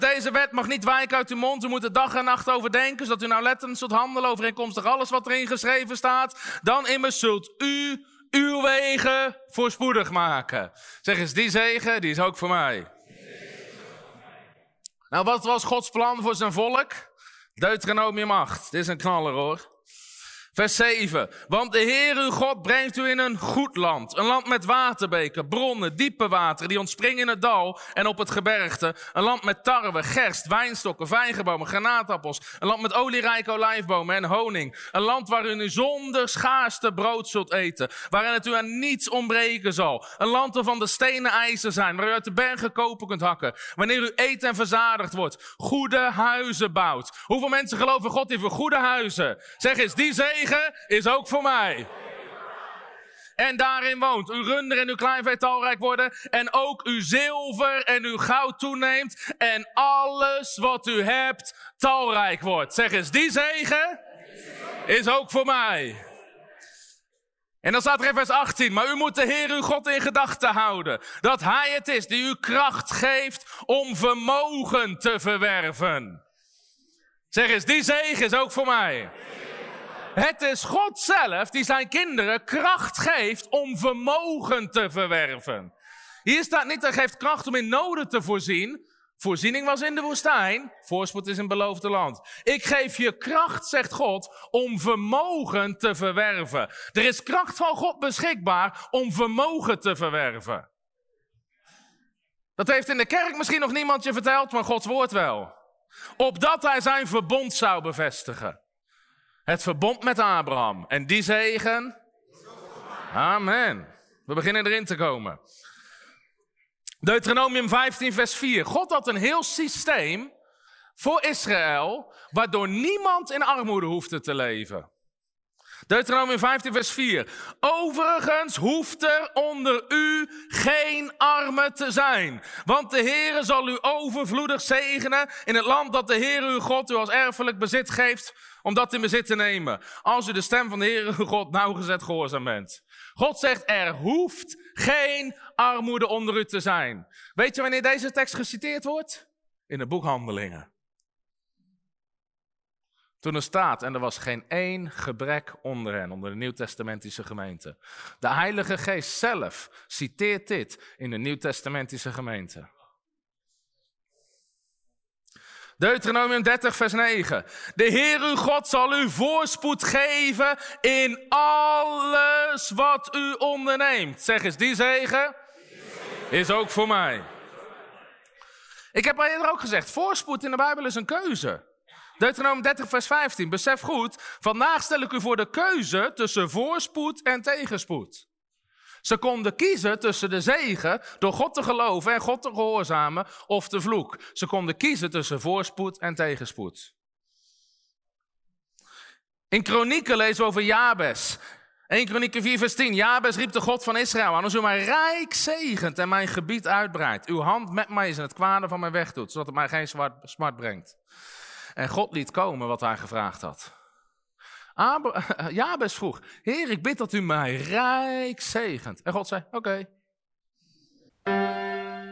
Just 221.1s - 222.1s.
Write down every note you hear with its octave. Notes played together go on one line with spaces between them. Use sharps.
G3 F5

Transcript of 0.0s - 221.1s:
deze wet mag niet wijken uit uw mond. U moet er dag en nacht over denken, zodat u nou lettend zult handelen overeenkomstig alles wat erin geschreven staat. Dan immers zult u uw wegen voorspoedig maken. Zeg eens, die zegen, die is ook voor mij. Nou, wat was Gods plan voor zijn volk? Deuteronomium 8. Dit is een knaller hoor. Vers 7. Want de Heer uw God brengt u in een goed land. Een land met waterbeken, bronnen, diepe wateren die ontspringen in het dal en op het gebergte. Een land met tarwe, gerst, wijnstokken, vijgenbomen, granaatappels. Een land met olierijke olijfbomen en honing. Een land waarin u zonder schaarste brood zult eten. Waarin het u aan niets ontbreken zal. Een land waarvan de stenen ijzer zijn, waar u uit de bergen kopen kunt hakken. Wanneer u eet en verzadigd wordt. Goede huizen bouwt. Hoeveel mensen geloven God heeft goede huizen? Zeg eens, die zegen is ook voor mij. En daarin woont uw runder en uw kleinvee talrijk worden. En ook uw zilver en uw goud toeneemt. En alles wat u hebt talrijk wordt. Zeg eens, die zegen is ook voor mij. En dan staat er in vers 18, maar u moet de Heer uw God in gedachten houden. Dat Hij het is die u kracht geeft om vermogen te verwerven. Zeg eens, die zegen is ook voor mij. Het is God zelf die zijn kinderen kracht geeft om vermogen te verwerven. Hier staat niet, hij geeft kracht om in noden te voorzien. Voorziening was in de woestijn, voorspoed is in beloofde land. Ik geef je kracht, zegt God, om vermogen te verwerven. Er is kracht van God beschikbaar om vermogen te verwerven. Dat heeft in de kerk misschien nog niemand je verteld, maar Gods woord wel. Opdat hij zijn verbond zou bevestigen. Het verbond met Abraham. En die zegen. Amen. We beginnen erin te komen. Deuteronomium 15, vers 4. God had een heel systeem voor Israël, waardoor niemand in armoede hoefde te leven. Deuteronomium 15, vers 4. Overigens hoeft er onder u geen arme te zijn. Want de Heere zal u overvloedig zegenen in het land dat de Heer uw God u als erfelijk bezit geeft om dat in bezit te nemen. Als u de stem van de Heere God nauwgezet gehoorzaam bent. God zegt, er hoeft geen armoede onder u te zijn. Weet je wanneer deze tekst geciteerd wordt? In de boekhandelingen. Toen er staat, en er was geen één gebrek onder hen, onder de Nieuwtestamentische gemeente. De Heilige Geest zelf citeert dit in de Nieuwtestamentische gemeente. Deuteronomium 30, vers 9. De Heer uw God zal u voorspoed geven in alles wat u onderneemt. Zeg eens, die zegen is ook voor mij. Ik heb al eerder ook gezegd, voorspoed in de Bijbel is een keuze. Deuteronomium 30, vers 15. Besef goed, vandaag stel ik u voor de keuze tussen voorspoed en tegenspoed. Ze konden kiezen tussen de zegen door God te geloven en God te gehoorzamen of de vloek. Ze konden kiezen tussen voorspoed en tegenspoed. In Kronieken lezen we over Jabes. 1 Kronieken 4 vers 10. Jabes riep de God van Israël aan. Als u mij rijk zegent en mijn gebied uitbreidt. Uw hand met mij is en het kwade van mij wegdoet. Zodat het mij geen smart brengt. En God liet komen wat hij gevraagd had. Jabes vroeg, Heer, ik bid dat u mij rijk zegent. En God zei, oké.